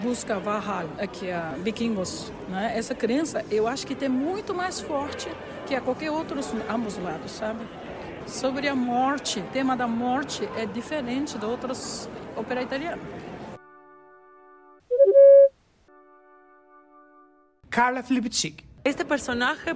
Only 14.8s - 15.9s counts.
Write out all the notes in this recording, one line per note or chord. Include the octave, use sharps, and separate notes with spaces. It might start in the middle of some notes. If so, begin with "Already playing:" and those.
B4
C#5
G4
C#5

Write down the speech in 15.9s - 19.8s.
Carla Filipczyk. Este personaje